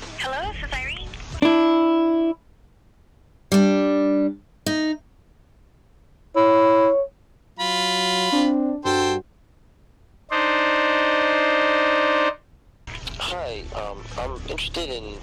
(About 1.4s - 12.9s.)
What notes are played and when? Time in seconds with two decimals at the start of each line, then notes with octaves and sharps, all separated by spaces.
1.42 D4 E4
3.52 G3 D4
4.66 D#4
6.36 E4 C#5
7.59 F#3 F4 B5
8.32 C4 D4
8.85 G2 F#4 A4 C5 G5
10.31 D4 D#4 C5